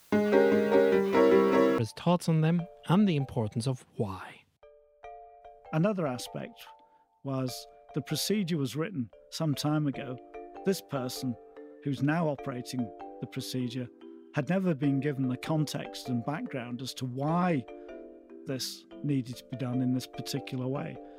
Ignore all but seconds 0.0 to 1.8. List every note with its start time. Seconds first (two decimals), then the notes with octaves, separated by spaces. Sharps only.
0.12 G#3
0.32 C#4 G4 A#4
0.52 G#3
0.72 C#4 G4 A#4
0.92 G3
1.13 C4 E4 A#4 C#5
1.31 G3
1.52 C4 E4 A#4 C#5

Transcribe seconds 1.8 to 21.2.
his thoughts on them and the importance of why. Another aspect was the procedure was written some time ago. This person, who's now operating the procedure, had never been given the context and background as to why this needed to be done in this particular way.